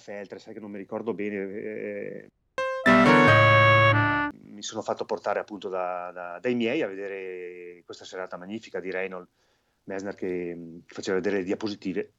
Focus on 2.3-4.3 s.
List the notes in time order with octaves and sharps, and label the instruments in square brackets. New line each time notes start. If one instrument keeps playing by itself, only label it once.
[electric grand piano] C5
[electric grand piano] B1 G3 A6 [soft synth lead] B3 [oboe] E5
[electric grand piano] D3 E3 A#4 [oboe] C#5
[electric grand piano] C#2 D#5 G6 [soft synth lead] A2
[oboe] D4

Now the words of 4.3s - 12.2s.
mi sono fatto portare appunto da, da, dai miei a vedere questa serata magnifica di Reynold Messner che mm, faceva vedere le diapositive